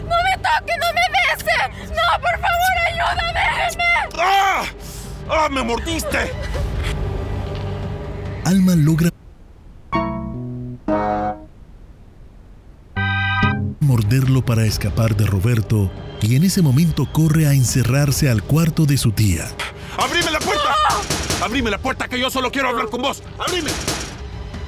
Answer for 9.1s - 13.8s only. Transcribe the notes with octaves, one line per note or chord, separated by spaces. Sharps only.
C2 F#3 A3 E4 A#5 C#6
B2
F#1 G#2 B2 G#3 D#4
G2 G5 B5 D#6
F#2 C3 G#3